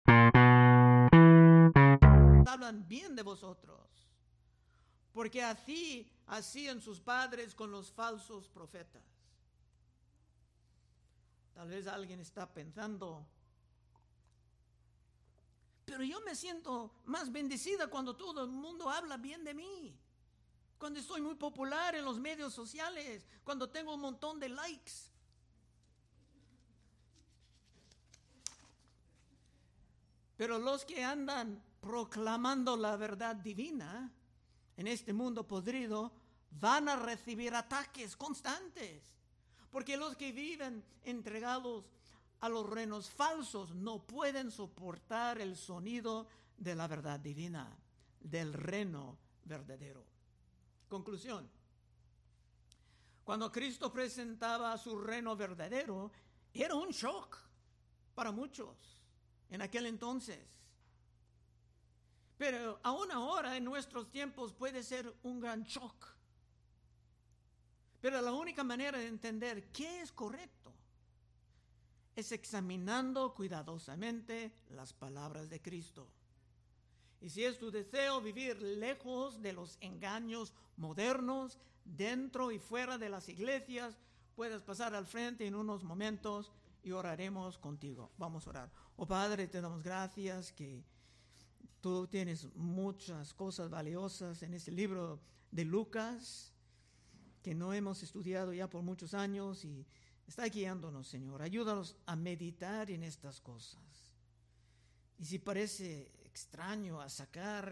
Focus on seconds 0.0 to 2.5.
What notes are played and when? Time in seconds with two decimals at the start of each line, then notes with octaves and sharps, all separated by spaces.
0.08 A#2
0.34 B2
1.13 E3
1.76 C#3
2.02 C#2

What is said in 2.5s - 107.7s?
hablan bien de vosotros, porque así hacían sus padres con los falsos profetas. Tal vez alguien está pensando, pero yo me siento más bendecida cuando todo el mundo habla bien de mí. Cuando estoy muy popular en los medios sociales. Cuando tengo un montón de likes. Pero los que andan proclamando la verdad divina en este mundo podrido van a recibir ataques constantes. Porque los que viven entregados a los renos falsos no pueden soportar el sonido de la verdad divina, del reno verdadero. Conclusión. Cuando Cristo presentaba su reno verdadero, era un shock para muchos en aquel entonces. Pero aún ahora, en nuestros tiempos, puede ser un gran shock. Pero la única manera de entender qué es correcto es examinando cuidadosamente las palabras de Cristo. Y si es tu deseo vivir lejos de los engaños modernos, dentro y fuera de las iglesias, puedes pasar al frente en unos momentos y oraremos contigo. Vamos a orar. Oh Padre, te damos gracias que Tú tienes muchas cosas valiosas en este libro de Lucas que no hemos estudiado ya por muchos años y está guiándonos, Señor. Ayúdanos a meditar en estas cosas. Y si parece extraño a sacar